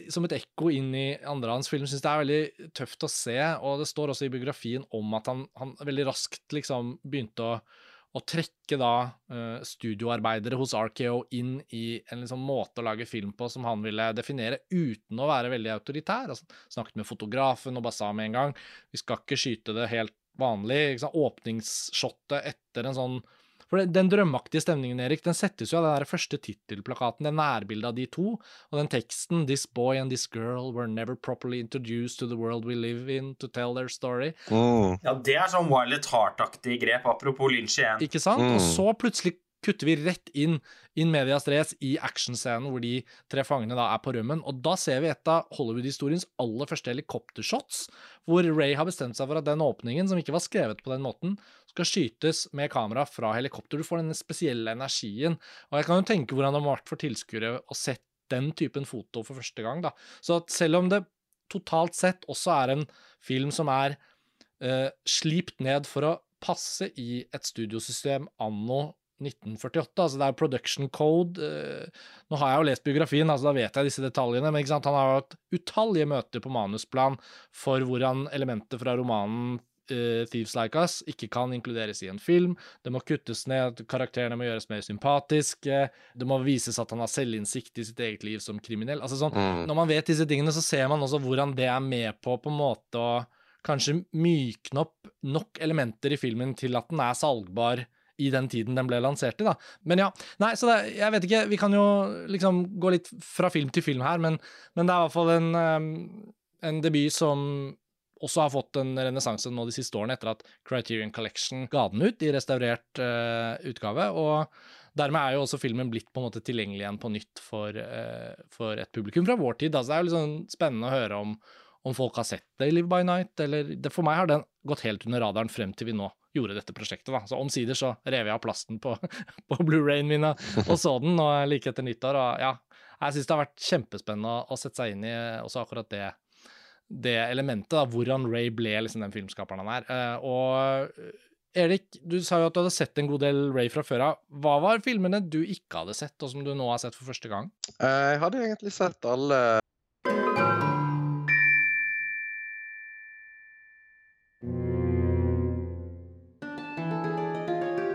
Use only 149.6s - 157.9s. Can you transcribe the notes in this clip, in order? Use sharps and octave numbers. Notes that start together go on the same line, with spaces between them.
G#3 B3 F#4 C#5
F#4 A4
A2 D#3 F3 B4 C#5 G#5
D3 B5
A6 A#6 D7
F2 B2
D4
A5
E3
A4
G#4
D5
D#5
F4
C#5
G4